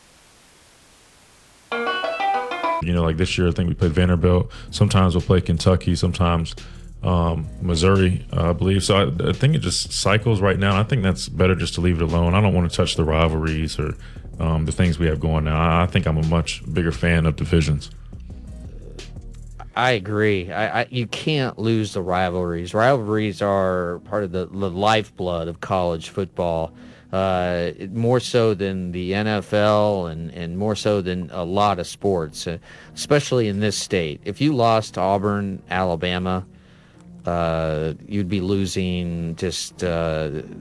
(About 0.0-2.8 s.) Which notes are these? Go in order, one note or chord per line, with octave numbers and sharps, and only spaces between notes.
A#3
F#4
E5
G4
B3
F4
E4